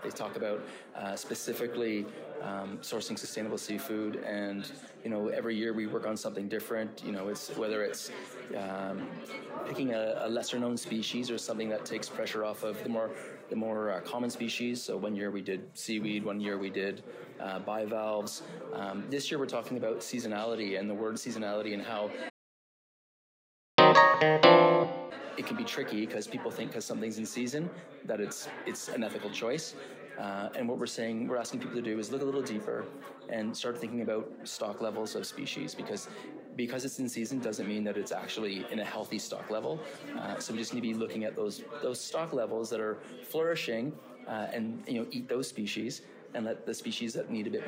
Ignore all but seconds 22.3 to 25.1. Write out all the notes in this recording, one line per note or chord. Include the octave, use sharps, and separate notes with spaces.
D#3 F#3 C4 D#4
C#5 D#5 A#5
D#3
E3 F3 C4 D4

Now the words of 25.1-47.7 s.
it can be tricky because people think because something's in season that it's it's an ethical choice. Uh, and what we're saying, we're asking people to do is look a little deeper and start thinking about stock levels of species because because it's in season doesn't mean that it's actually in a healthy stock level. Uh, so we just need to be looking at those those stock levels that are flourishing uh, and you know eat those species and let the species that need a bit